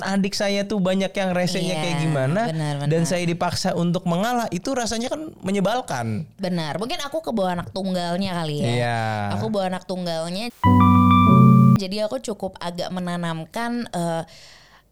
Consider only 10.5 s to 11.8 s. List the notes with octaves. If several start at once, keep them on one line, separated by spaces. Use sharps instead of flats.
G2 F#3 B3 B5
D6
D6
D6
C3 F#3 A3